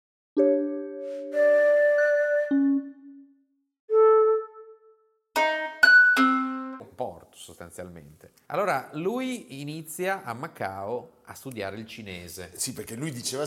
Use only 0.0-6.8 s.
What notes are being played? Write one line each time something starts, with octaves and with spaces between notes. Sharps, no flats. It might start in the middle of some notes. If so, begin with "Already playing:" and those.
D4 G4 C#5
D5
F#6
C#4
A4
D#4
F#6
C4